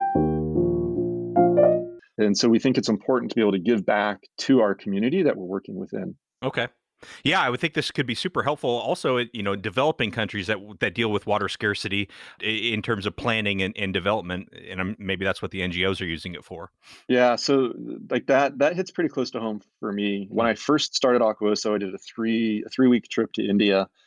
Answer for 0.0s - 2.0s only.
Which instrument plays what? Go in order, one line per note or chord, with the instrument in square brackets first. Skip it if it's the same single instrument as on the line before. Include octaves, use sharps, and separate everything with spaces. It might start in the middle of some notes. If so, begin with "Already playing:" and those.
Already playing: [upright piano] G5
D#2
A#1
A#1
A#1 F5
D5
D#5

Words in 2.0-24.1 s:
And so we think it's important to be able to give back to our community that we're working within. Okay. Yeah, I would think this could be super helpful. Also, you know, developing countries that that deal with water scarcity in terms of planning and, and development, and maybe that's what the NGOs are using it for. Yeah, so like that that hits pretty close to home for me. Mm-hmm. When I first started Aquaoso, I did a three a three week trip to India,